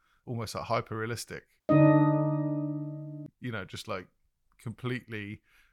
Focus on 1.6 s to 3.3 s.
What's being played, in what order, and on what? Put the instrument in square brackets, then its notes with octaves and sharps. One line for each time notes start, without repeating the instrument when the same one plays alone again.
[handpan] D3 D4 D#4 D#5